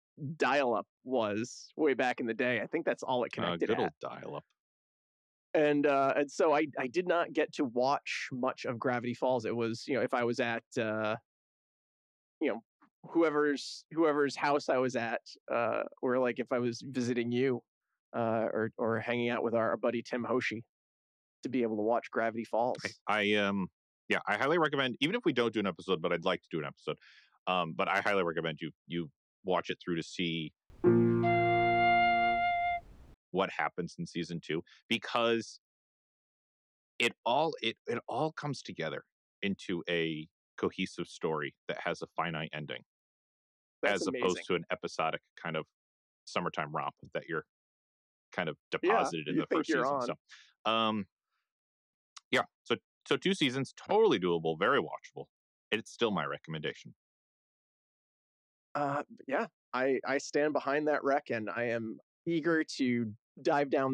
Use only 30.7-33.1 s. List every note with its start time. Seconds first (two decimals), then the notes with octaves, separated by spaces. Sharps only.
30.84 A#2 F3
31.23 F5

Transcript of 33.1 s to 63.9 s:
what happens in season two because it all it it all comes together into a cohesive story that has a finite ending. That's as amazing. opposed to an episodic kind of summertime romp that you're kind of Yeah, deposited in the first season. on. So, um, yeah, so so two seasons, totally doable, very watchable. It's still my recommendation. Uh, yeah, I I stand behind that rec, and I am eager to dive down